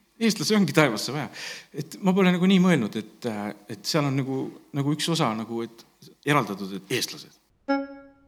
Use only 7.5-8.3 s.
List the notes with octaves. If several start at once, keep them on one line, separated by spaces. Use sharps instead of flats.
C#4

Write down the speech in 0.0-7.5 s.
eestlasi ongi taevasse vaja. et ma pole nagu nii mõelnud, et, et seal on nagu, nagu üks osa nagu, et eraldatud, et eestlased,